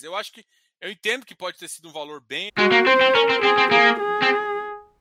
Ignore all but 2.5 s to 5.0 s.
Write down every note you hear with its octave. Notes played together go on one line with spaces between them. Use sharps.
G#3 F#4
A#3
C4 C5
C4
C#4 A#4
C4
C4 G#4
C4
A#3 G#4
G#4
C4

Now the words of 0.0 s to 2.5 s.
eu acho que. Eu entendo que pode ter sido um valor bem